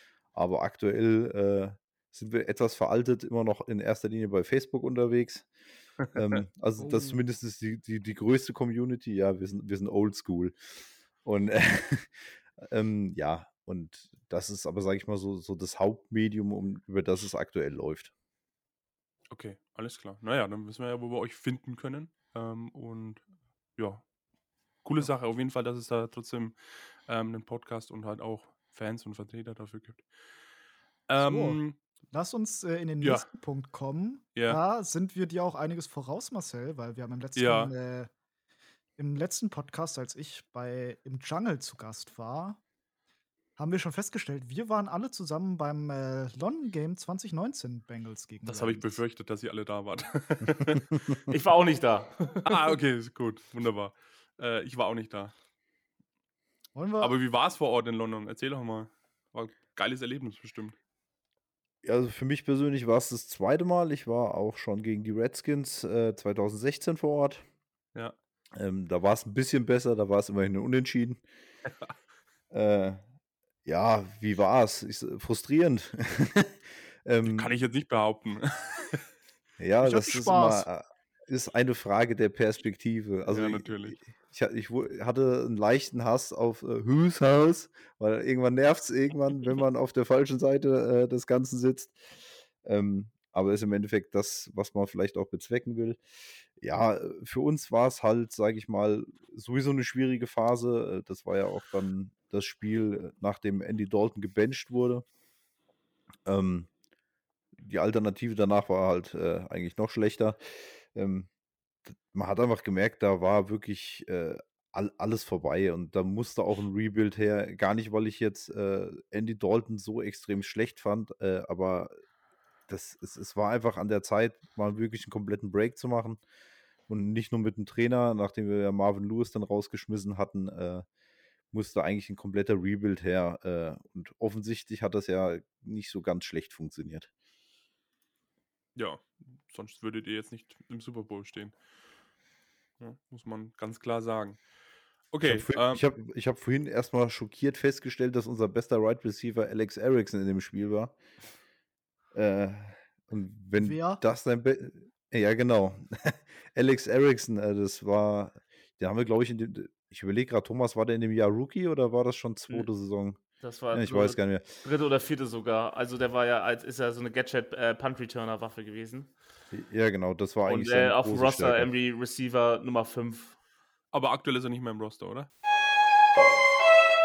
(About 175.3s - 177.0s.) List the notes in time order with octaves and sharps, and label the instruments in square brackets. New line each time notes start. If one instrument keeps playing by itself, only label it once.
[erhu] G#5
[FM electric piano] C#5 [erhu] C6
[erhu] E5